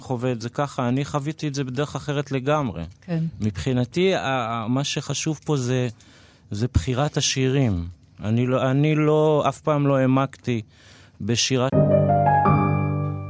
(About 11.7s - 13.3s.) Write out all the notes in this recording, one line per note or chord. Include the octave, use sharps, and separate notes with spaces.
G2 D3 G3 D#5
D5
F5
G#5
G2 D3 G3 D6